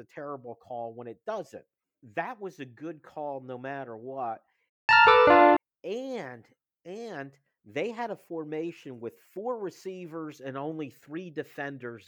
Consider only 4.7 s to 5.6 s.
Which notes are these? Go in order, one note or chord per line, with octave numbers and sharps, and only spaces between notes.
A5 A#5 F6
A4 B4 D6 E6
D4 F4